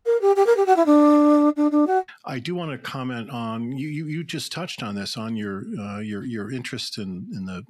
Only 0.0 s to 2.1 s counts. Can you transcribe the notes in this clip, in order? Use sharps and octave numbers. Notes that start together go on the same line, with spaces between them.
A#4
G4
G4
A#4
G4
F#4
E4
D4
D4
D4
F#4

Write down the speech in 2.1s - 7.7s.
I do want to comment on you. You, you just touched on this on your uh, your your interest in, in the